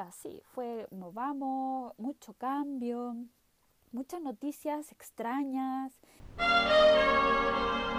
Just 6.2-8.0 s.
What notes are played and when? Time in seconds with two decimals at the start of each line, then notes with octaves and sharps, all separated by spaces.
6.40 G3 A#3 C#4 F5
6.68 D#5
6.97 C#5
7.54 C5